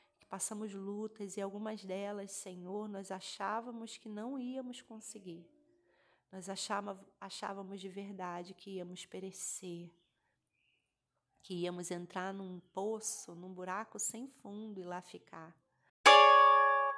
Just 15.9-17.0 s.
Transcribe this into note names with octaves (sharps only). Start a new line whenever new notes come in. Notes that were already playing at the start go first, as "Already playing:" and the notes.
G#4 C#5 D5